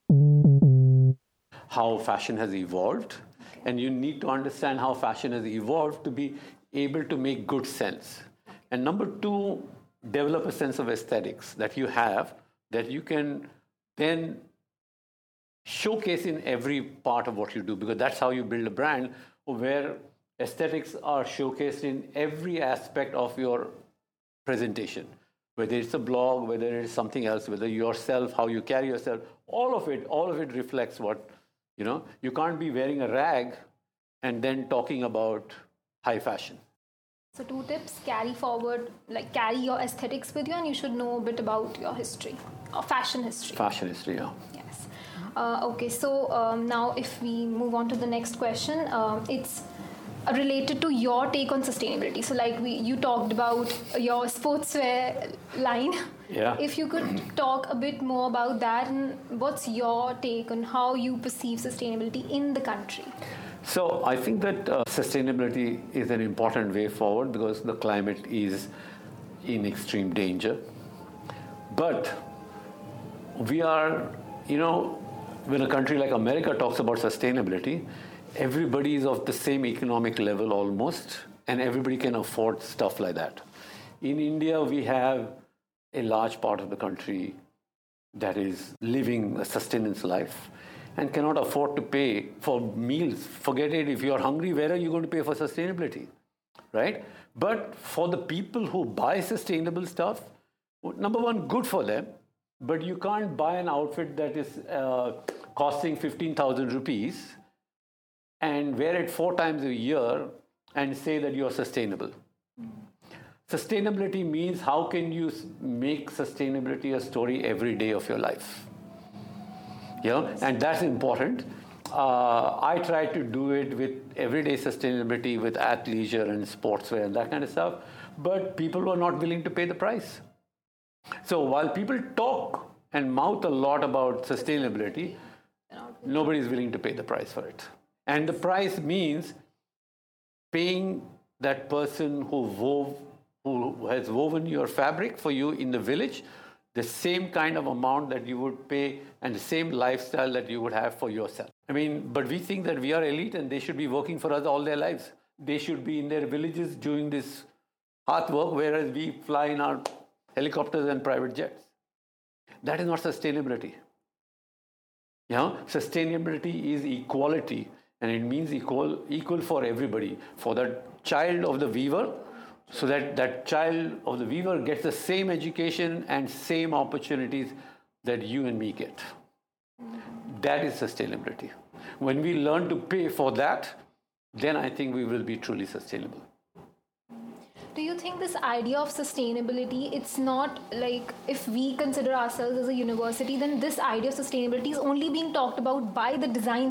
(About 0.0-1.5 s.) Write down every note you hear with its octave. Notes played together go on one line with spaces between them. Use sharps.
C#3
D3
C#3
C#3
C3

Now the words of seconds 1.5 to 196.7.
how fashion has evolved. And you need to understand how fashion has evolved to be able to make good sense. And number two, develop a sense of aesthetics that you have that you can then showcase in every part of what you do because that's how you build a brand where aesthetics are showcased in every aspect of your presentation whether it's a blog whether it's something else whether yourself how you carry yourself all of it all of it reflects what you know, you can't be wearing a rag and then talking about high fashion. So two tips: carry forward, like carry your aesthetics with you, and you should know a bit about your history, or fashion history. Fashion history, yeah. Yes. Uh, okay, so um, now if we move on to the next question, um, it's related to your take on sustainability. So, like we, you talked about your sportswear line. Yeah. If you could talk a bit more about that, and what's your take on how you perceive sustainability in the country? So, I think that uh, sustainability is an important way forward because the climate is in extreme danger. But we are, you know, when a country like America talks about sustainability, everybody is of the same economic level almost, and everybody can afford stuff like that. In India, we have a large part of the country that is living a sustenance life and cannot afford to pay for meals. Forget it, if you're hungry, where are you going to pay for sustainability? Right? But for the people who buy sustainable stuff, number one, good for them, but you can't buy an outfit that is uh, costing 15,000 rupees and wear it four times a year and say that you're sustainable. Sustainability means how can you make sustainability a story every day of your life? Yeah, and that's important. Uh, I try to do it with everyday sustainability, with athleisure and sportswear and that kind of stuff. But people were not willing to pay the price. So while people talk and mouth a lot about sustainability, nobody is willing to pay the price for it. And the price means paying that person who wove, who has woven your fabric for you in the village the same kind of amount that you would pay and the same lifestyle that you would have for yourself. I mean, but we think that we are elite and they should be working for us all their lives. They should be in their villages doing this hard work, whereas we fly in our helicopters and private jets. That is not sustainability. Know, sustainability is equality and it means equal equal for everybody for the child of the weaver so that that child of the weaver gets the same education and same opportunities that you and me get. That is sustainability. When we learn to pay for that then i think we will be truly sustainable do you think this idea of sustainability it's not like if we consider ourselves as a university then this idea of sustainability is only being talked about by the design